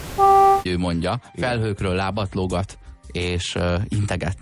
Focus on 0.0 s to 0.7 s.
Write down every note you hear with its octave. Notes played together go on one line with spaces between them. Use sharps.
G4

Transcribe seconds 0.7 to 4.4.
ő mondja. Felhőkről lábat lógat, és uh, integet